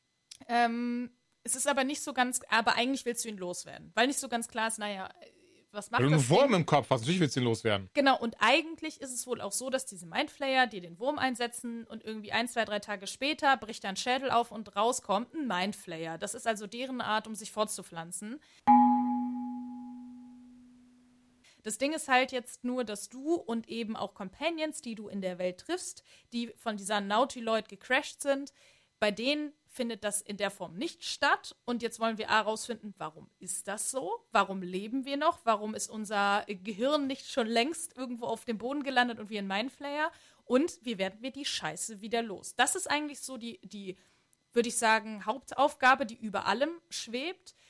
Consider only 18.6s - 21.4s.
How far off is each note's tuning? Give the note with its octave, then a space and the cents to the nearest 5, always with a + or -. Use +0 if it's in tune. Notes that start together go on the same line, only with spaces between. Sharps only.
B3 +5 G#5 +10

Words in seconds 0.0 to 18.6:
Ähm, es ist aber nicht so ganz, aber eigentlich willst du ihn loswerden, weil nicht so ganz klar ist, naja, was macht Wenn du einen Wurm im Kopf hast, natürlich willst du ihn loswerden. Genau, und eigentlich ist es wohl auch so, dass diese Mindflayer dir den Wurm einsetzen und irgendwie ein, zwei, drei Tage später bricht dein Schädel auf und rauskommt ein Mindflayer. Das ist also deren Art, um sich fortzupflanzen.